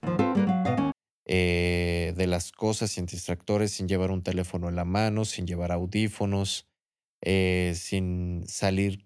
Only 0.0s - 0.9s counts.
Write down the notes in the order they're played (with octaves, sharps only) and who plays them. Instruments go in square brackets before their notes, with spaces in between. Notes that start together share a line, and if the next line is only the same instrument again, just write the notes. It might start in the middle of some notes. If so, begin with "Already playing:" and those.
[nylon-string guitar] D#2 F3
C4 F4 A4 B4
G3 A#3 B4
F#3 F5
B2 D#5 F5
D#2 C#4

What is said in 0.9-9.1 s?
eh, de las cosas sin distractores, sin llevar un teléfono en la mano, sin llevar audífonos, sin salir